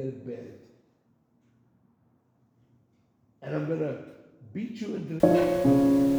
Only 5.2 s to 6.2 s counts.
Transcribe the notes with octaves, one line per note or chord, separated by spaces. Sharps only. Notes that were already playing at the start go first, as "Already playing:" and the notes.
F3 C#5
C#3